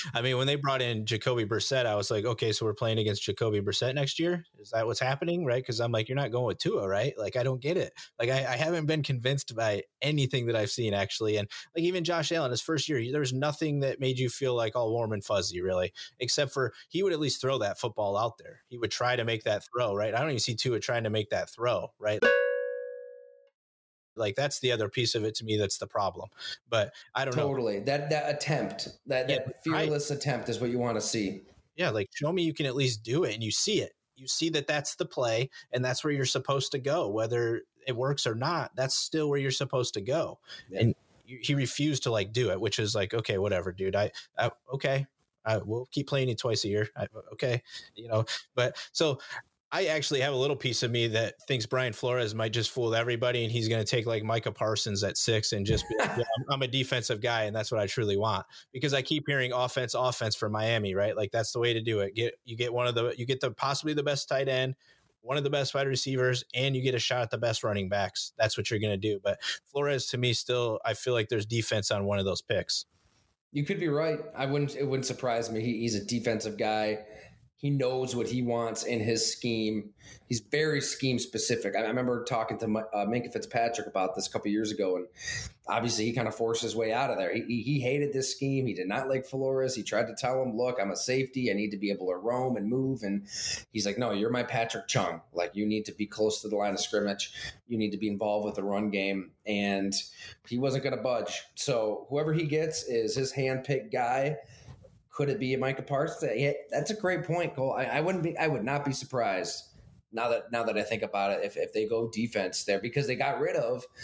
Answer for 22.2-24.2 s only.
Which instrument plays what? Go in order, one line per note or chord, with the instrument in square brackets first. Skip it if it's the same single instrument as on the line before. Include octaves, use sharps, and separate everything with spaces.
[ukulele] B4 C#5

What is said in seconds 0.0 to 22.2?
I mean, when they brought in Jacoby Brissett, I was like, okay, so we're playing against Jacoby Brissett next year. Is that what's happening? Right? Because I'm like, you're not going with Tua, right? Like, I don't get it. Like, I, I, haven't been convinced by anything that I've seen actually. And like even Josh Allen, his first year, there was nothing that made you feel like all warm and fuzzy, really, except for he would at least throw that football out there. He would try to make that throw, right? I don't even see Tua trying to make that throw, right?